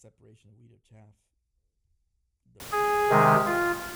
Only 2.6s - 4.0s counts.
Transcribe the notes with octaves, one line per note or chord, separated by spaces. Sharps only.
G#4
C3 D#3 G#3
F4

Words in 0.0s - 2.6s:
separation of wheat of chaff. The